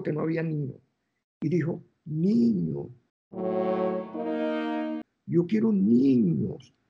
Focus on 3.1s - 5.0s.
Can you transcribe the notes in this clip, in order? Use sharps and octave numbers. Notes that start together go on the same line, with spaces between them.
D#2 A2 F#3
A#3 D#4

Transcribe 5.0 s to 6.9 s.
yo quiero niños,